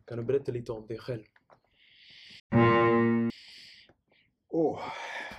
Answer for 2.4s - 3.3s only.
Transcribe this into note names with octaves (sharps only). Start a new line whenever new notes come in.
A#2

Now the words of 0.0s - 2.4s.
Kan du berätta lite om dig själv?